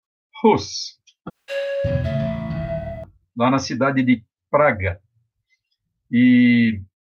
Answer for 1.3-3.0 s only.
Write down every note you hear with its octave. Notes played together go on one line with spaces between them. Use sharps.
C#5
E2 B2 D3
C#3 A3 E5
A1
D#1 D#3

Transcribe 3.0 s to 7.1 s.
lá na cidade de Praga. E,